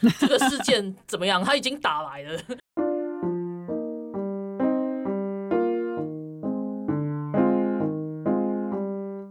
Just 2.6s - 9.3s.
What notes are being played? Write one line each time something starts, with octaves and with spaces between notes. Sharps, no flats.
D4 F4
F3
A#3 D#4
G3
C4 D#4
G3
A#3 F4
D#3
G#3 C4
D3
G#3 C4 F4
D#3
G#3 C4 F4
G3